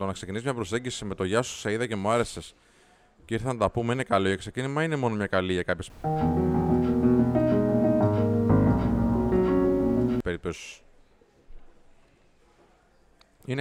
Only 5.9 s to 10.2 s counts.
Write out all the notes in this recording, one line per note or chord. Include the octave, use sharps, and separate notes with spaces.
D#3
E2
F#3
E2
B2
A#3
B2
B2
D#4
G#3
A#2
D#4
G#2
A#3
A#3
G#1
B1
A#2
A#2
F#3
F#3
C#4
F#3
A#2
B2